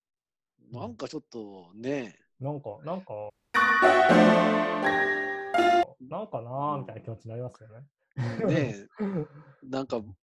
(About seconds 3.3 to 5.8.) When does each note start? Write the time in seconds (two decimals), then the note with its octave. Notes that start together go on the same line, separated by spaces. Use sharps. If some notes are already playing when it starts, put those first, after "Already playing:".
3.54 C#6 D#6 F#6 A6 A#6 D7
3.82 F#4 C#5 E5 F#5 G5
4.09 F3 A3 D4 C5
4.82 G4 G#6 A#6
5.54 F4 F5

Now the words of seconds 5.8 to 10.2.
なんかなーみたいな気持ちになりますよね。ねなんか